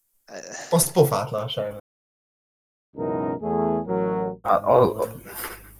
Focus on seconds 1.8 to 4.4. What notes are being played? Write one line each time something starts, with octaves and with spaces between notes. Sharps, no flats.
C#2 F#2 B2 E3 D#4 A#4
E2 A3 G#4
A1 F#3 A#4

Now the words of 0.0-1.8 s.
Azt pofátlanság.